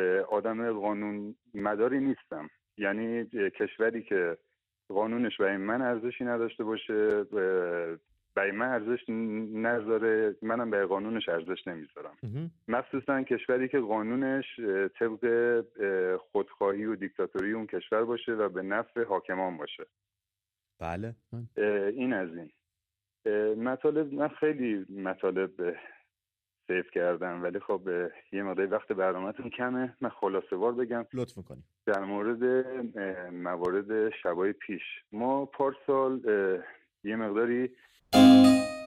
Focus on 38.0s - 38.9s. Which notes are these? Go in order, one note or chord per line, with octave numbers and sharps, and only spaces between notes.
G#2 G#3 C4 F5
D#5